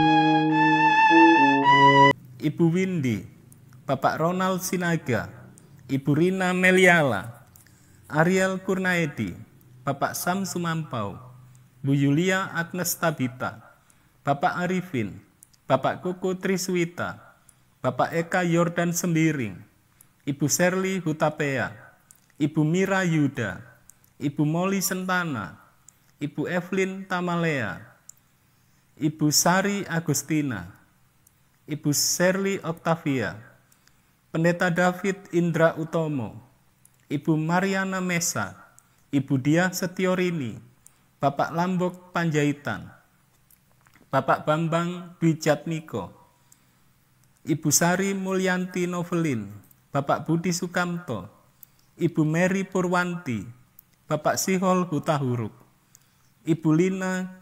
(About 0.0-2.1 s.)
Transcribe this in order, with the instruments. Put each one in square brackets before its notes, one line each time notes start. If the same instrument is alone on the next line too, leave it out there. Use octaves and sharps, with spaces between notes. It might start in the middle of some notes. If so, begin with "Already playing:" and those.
Already playing: [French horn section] D#3 [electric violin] G#5
[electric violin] A5
[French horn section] E3
C#3
[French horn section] C#3 [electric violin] B5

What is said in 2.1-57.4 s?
Ibu Windy, Bapak Ronald Sinaga, Ibu Rina Meliala, Ariel Kurnaedi, Bapak Sam Sumampau, Bu Yulia Agnes Tabita, Bapak Arifin, Bapak Koko Triswita, Bapak Eka Yordan Sembiring, Ibu Serly Hutapea, Ibu Mira Yuda, Ibu Moli Sentana, Ibu Evelyn Tamalea, Ibu Sari Agustina, Ibu Serly Octavia, Pendeta David Indra Utomo, Ibu Mariana Mesa, Ibu Dia Setiorini, Bapak Lambok Panjaitan, Bapak Bambang Bijatmiko, Ibu Sari Mulyanti Novelin, Bapak Budi Sukamto, Ibu Mary Purwanti, Bapak Sihol Hutahuruk, Ibu Lina